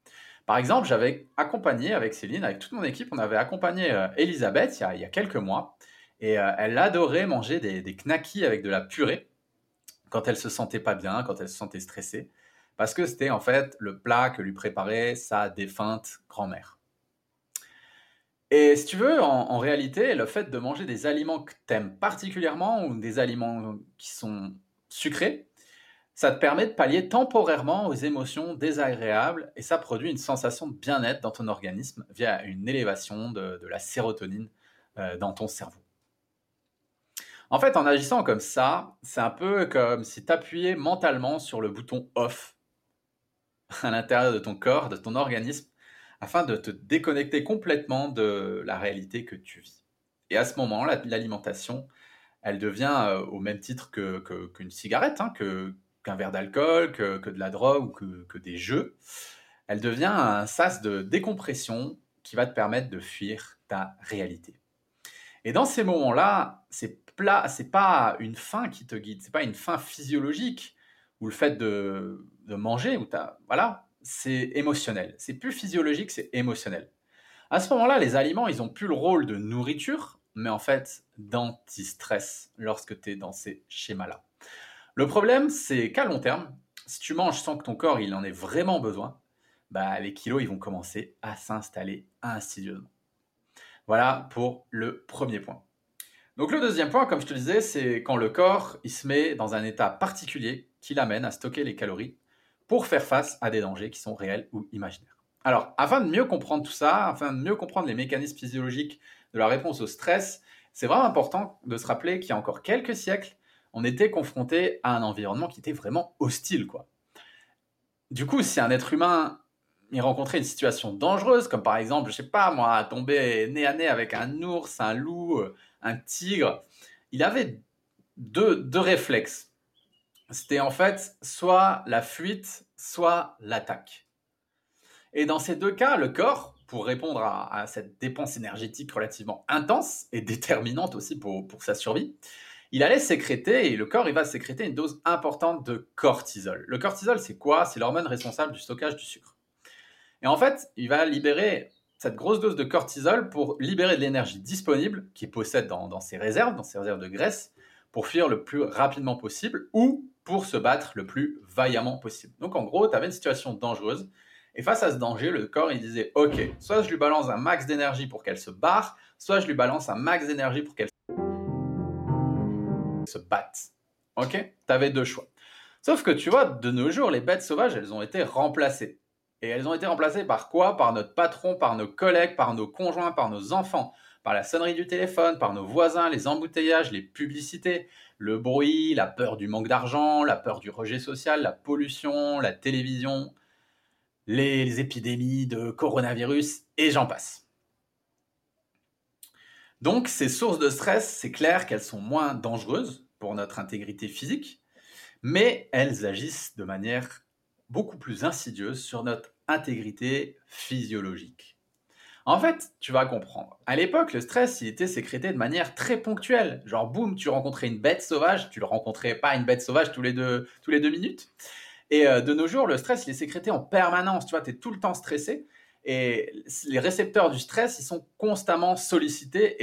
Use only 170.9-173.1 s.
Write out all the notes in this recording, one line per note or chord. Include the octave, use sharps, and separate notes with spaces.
F4
F2 G3 G4
C3 D#3
F2
C3 D#3
G#2
D#3 G3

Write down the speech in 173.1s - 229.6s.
se batte. OK? Tu avais deux choix. Sauf que tu vois, de nos jours, les bêtes sauvages, elles ont été remplacées. Et elles ont été remplacées par quoi? Par notre patron, par nos collègues, par nos conjoints, par nos enfants, par la sonnerie du téléphone, par nos voisins, les embouteillages, les publicités, le bruit, la peur du manque d'argent, la peur du rejet social, la pollution, la télévision, les épidémies de coronavirus, et j'en passe. Donc ces sources de stress, c'est clair qu'elles sont moins dangereuses pour notre intégrité physique, mais elles agissent de manière beaucoup plus insidieuse sur notre intégrité physiologique. En fait, tu vas comprendre. À l'époque, le stress, il était sécrété de manière très ponctuelle. Genre, boum, tu rencontrais une bête sauvage. Tu le rencontrais pas une bête sauvage tous les deux, tous les deux minutes. Et euh, de nos jours, le stress, il est sécrété en permanence. Tu vois, tu es tout le temps stressé. Et les récepteurs du stress, ils sont constamment sollicités.